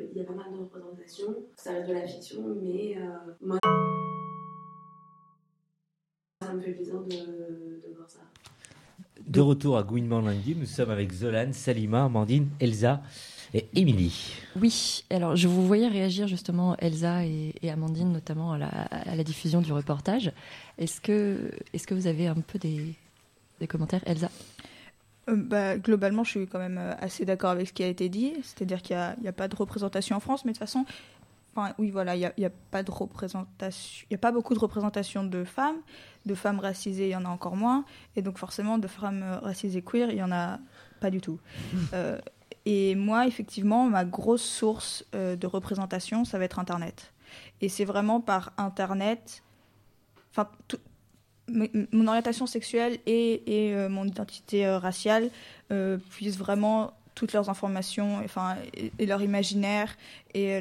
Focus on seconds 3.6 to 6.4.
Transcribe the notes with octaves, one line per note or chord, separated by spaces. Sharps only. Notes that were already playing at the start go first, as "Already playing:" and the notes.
D#3 F#3 A4 C#6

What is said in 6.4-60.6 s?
ça me fait plaisir de, de voir ça. De retour à Gouinement lundi, nous sommes avec Zolan, Salima, Amandine, Elsa et Émilie. Oui, alors je vous voyais réagir justement, Elsa et, Amandine, notamment à la, diffusion du reportage. Est-ce que, est que vous avez un peu des, commentaires, Elsa euh, bah, globalement, je suis quand même euh, assez d'accord avec ce qui a été dit. C'est-à-dire qu'il n'y a, a, pas de représentation en France, mais de toute façon, Enfin, oui, voilà, il n'y a, y a, pas de représentation, il a pas beaucoup de représentation de femmes, de femmes racisées, il y en a encore moins, et donc forcément de femmes euh, racisées queer, il y en a pas du tout. Euh, et moi, effectivement, ma grosse source euh, de représentation, ça va être Internet. Et c'est vraiment par Internet, enfin, mon orientation sexuelle et, et mon identité raciale puissent vraiment toutes leurs informations, enfin, et, leur imaginaire et